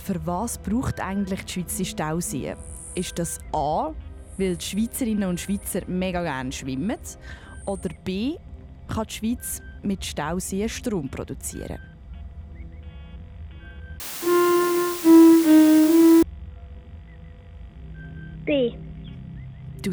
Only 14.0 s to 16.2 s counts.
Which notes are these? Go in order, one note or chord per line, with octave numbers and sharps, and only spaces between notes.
F4
E4
D#4
E4